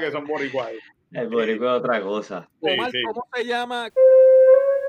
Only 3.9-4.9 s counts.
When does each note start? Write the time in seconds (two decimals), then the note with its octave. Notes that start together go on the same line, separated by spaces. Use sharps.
3.96 C5
4.11 C5
4.47 C5
4.54 C#5